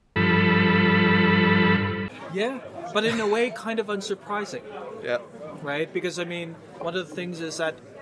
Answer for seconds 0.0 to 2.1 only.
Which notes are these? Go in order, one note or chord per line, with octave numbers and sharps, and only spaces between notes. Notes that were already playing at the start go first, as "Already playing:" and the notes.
G2 F3 A4 B5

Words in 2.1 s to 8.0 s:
Yeah, but in a way, kind of unsurprising, Yeah. right? Because I mean, one of the things is that